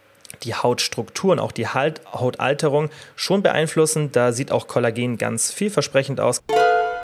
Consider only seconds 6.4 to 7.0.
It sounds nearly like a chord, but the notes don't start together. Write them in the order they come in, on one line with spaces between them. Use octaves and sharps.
A4 F5 B4 G#4